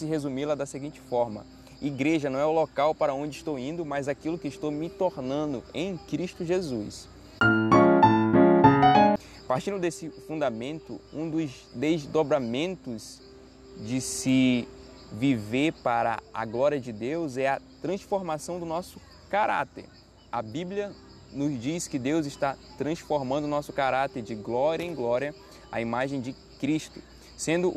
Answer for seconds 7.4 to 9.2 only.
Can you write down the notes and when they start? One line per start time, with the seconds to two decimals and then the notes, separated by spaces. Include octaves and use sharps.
7.41 A2 F6
7.71 F3 G#3 C#4 C#6
8.03 A2 A5
8.33 F3 G#3 C#4
8.64 C#3 A5
8.82 F#5
8.95 G#3 D4 G#5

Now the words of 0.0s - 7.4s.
resumi-la da seguinte forma: Igreja não é o local para onde estou indo, mas aquilo que estou me tornando em Cristo Jesus.